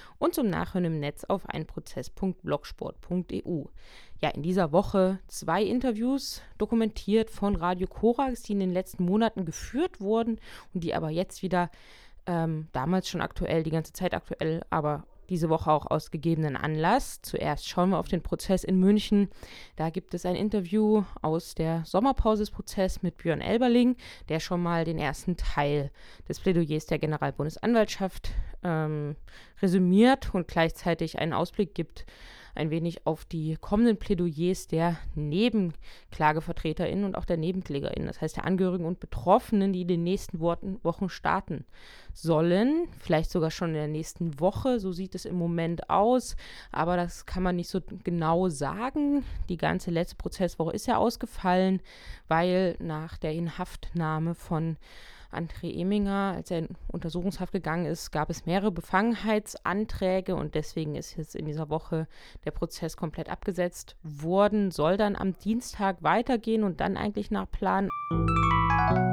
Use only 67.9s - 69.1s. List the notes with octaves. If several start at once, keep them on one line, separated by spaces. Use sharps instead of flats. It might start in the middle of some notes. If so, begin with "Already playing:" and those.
Already playing: D6
A1 G#2 E3
E6
D6
C#6
B5
G#5
F#5
B2 F#3 E5
F#5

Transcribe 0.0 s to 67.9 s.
und zum Nachhören im Netz auf einprozess.blogsport.eu. Ja, in dieser Woche zwei Interviews dokumentiert von Radio Korax, die in den letzten Monaten geführt wurden und die aber jetzt wieder ähm, damals schon aktuell, die ganze Zeit aktuell, aber diese Woche auch aus gegebenen Anlass. Zuerst schauen wir auf den Prozess in München. Da gibt es ein Interview aus der Sommerpause des Prozesses mit Björn Elberling, der schon mal den ersten Teil des Plädoyers der Generalbundesanwaltschaft ähm, resümiert und gleichzeitig einen Ausblick gibt ein wenig auf die kommenden Plädoyers der NebenklagevertreterInnen und auch der NebenklägerInnen, das heißt der Angehörigen und Betroffenen, die in den nächsten Wochen starten sollen. Vielleicht sogar schon in der nächsten Woche, so sieht es im Moment aus, aber das kann man nicht so genau sagen. Die ganze letzte Prozesswoche ist ja ausgefallen, weil nach der Inhaftnahme von André Eminger, als er in Untersuchungshaft gegangen ist, gab es mehrere Befangenheitsanträge und deswegen ist jetzt in dieser Woche der Prozess komplett abgesetzt worden, soll dann am Dienstag weitergehen und dann eigentlich nach Plan